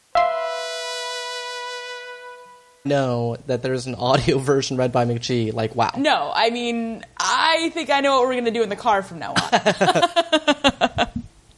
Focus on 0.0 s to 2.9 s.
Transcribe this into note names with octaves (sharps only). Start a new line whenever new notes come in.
B4 E5 F5 C6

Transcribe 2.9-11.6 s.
know that there's an audio version read by McGee, like wow. No, I mean, I think I know what we're going to do in the car from now on.